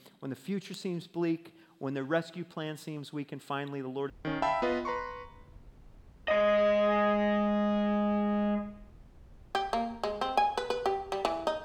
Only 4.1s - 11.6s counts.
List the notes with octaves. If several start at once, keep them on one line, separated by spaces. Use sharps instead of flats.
D#3 C#4
E5 F5 G5 A5 B5 E6
B3 F4 B4 D#5
B4 A#5 C6 C#6
G#3 D#5
G4
A#3
G#3
C4
G#5
B4
B4
G4
G3
E3
D#4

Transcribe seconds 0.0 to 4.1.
When the future seems bleak, when the rescue plan seems weak, and finally the Lord